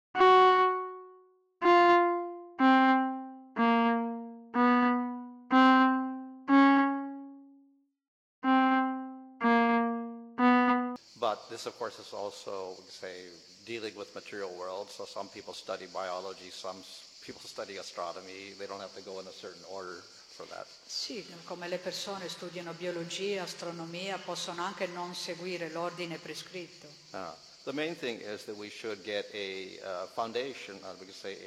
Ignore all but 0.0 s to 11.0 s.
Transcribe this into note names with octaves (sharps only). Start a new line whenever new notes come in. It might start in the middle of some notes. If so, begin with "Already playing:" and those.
F#4
F4
C4
A#3
B3
C4
C#4
C4
A#3
B3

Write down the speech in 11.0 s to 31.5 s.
but this, of course, is also, say, dealing with material world. So some people study biology, some people study astronomy. They don't have to go in a certain order. for that. Sì, come le persone studiano biologia, astronomia, possono anche non seguire l'ordine prescritto. Uh, the main thing is that we should get a uh, foundation, uh, we could say